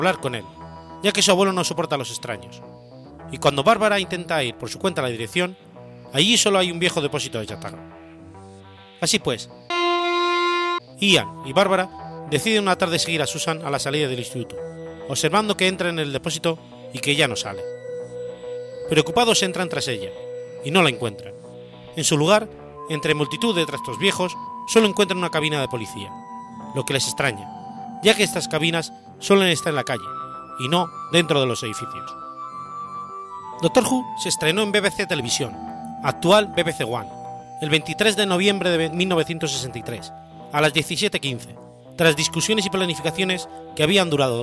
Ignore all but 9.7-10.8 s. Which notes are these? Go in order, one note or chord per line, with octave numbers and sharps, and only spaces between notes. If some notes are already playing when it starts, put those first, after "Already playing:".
Already playing: F4
F4